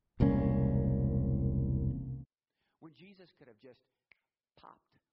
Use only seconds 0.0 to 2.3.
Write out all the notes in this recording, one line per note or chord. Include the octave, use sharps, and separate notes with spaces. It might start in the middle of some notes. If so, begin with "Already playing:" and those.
E1 C2 A#3 C#4